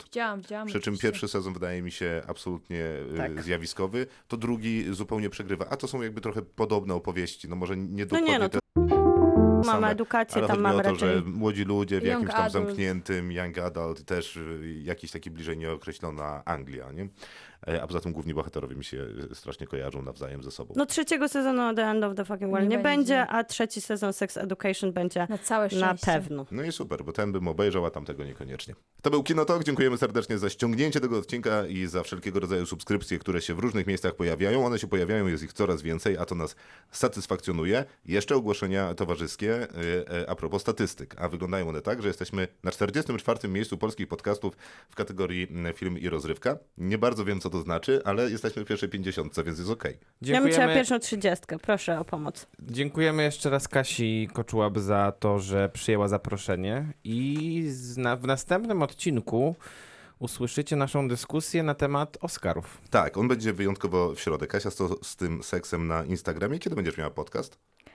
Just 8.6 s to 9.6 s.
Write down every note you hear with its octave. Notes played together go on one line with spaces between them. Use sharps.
E2 F4
G4
E2
F4
F2
E4
F2 A3